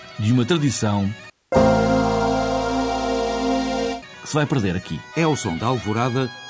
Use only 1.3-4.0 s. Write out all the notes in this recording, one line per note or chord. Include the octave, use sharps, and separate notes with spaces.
A1 C4 A#4 C5 F5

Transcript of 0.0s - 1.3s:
de uma tradição